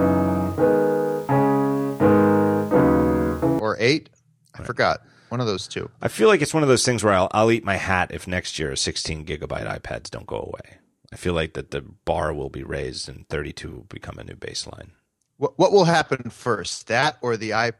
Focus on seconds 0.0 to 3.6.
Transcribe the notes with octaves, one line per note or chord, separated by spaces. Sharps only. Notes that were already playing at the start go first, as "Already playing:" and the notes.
Already playing: F#2 C#3 E3 B3 D#4
D#3 G#3 B3
C#3 G#3 C#4
G#2 D#3 G#3 B3
D#2 C#3 F#3 B3 D#4
C#3 E3